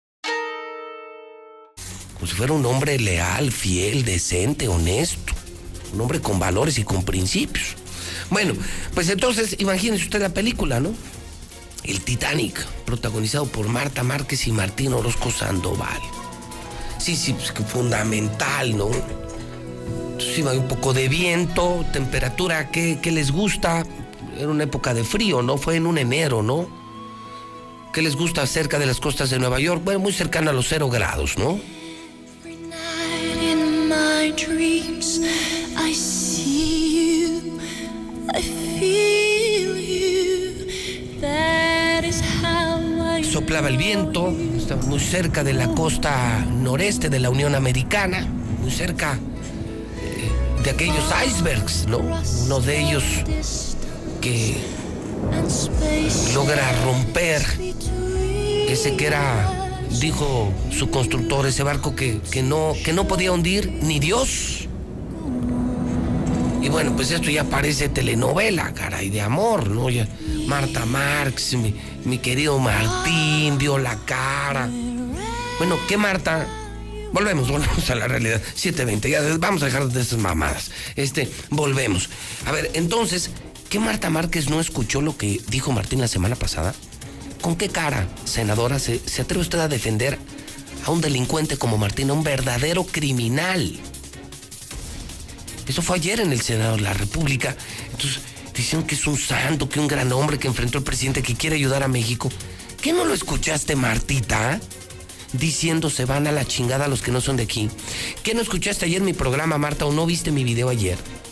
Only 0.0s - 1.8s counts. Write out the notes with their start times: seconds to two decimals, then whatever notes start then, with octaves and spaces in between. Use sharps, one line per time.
0.24 D#4 A4 A#4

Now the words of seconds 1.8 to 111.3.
Como si fuera un hombre leal, fiel, decente, honesto. Un hombre con valores y con principios. Bueno, pues entonces imagínense usted la película, ¿no? El Titanic, protagonizado por Marta Márquez y Martín Orozco Sandoval. Sí, sí, pues que fundamental, ¿no? Hay un poco de viento, temperatura, ¿qué, ¿qué, les gusta? Era una época de frío, ¿no? Fue en un enero, ¿no? ¿Qué les gusta cerca de las costas de Nueva York? Bueno, muy cercano a los cero grados, ¿no? Soplaba el viento, estaba muy cerca de la costa noreste de la Unión Americana, muy cerca eh, de aquellos icebergs, ¿no? Uno de ellos que logra romper ese que era, dijo su constructor, ese barco que, que, no, que no podía hundir ni Dios. Y bueno, pues esto ya parece telenovela, caray, de amor, ¿no? Ya, Marta Marx, mi, querido Martín, dio la cara. Bueno, ¿qué Marta? Volvemos, volvemos a la realidad. 720, ya vamos a dejar de estas mamadas. Este, volvemos. A ver, entonces, ¿qué Marta Márquez no escuchó lo que dijo Martín la semana pasada? ¿Con qué cara, senadora, se, se atreve usted a defender a un delincuente como Martín, a un verdadero criminal? Eso fue ayer en el Senado de la República. Entonces, Dicen que es un santo, que un gran hombre que enfrentó al presidente que quiere ayudar a México. ¿Qué no lo escuchaste, Martita? Diciendo se van a la chingada los que no son de aquí. ¿Qué no escuchaste ayer mi programa, Marta, o no viste mi video ayer?